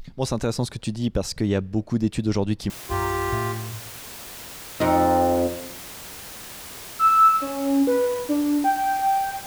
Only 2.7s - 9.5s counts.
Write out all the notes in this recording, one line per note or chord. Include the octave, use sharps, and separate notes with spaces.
A#1 F#2 F4 G4 A#5
A2
F2 D#4
E6
C#4
B4
D4
G5